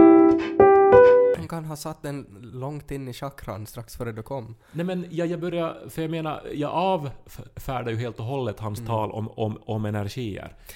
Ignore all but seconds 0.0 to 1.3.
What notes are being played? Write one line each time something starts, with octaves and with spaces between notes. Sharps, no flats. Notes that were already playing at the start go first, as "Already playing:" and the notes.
Already playing: E4 G4
G4
B4